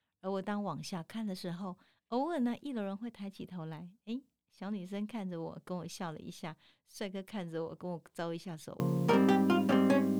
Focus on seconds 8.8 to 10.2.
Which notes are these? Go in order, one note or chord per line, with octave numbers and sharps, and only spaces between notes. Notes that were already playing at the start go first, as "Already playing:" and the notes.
Already playing: C#3 F3 A#3
G#2 G3 C4 A#4
G4
F4
G#2 G3 C4 C#4
C#4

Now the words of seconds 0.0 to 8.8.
而我当往下看的时候，偶尔呢，一楼人会抬起头来，诶。小女生看着我，跟我笑了一下；帅哥看着我，跟我招一下手。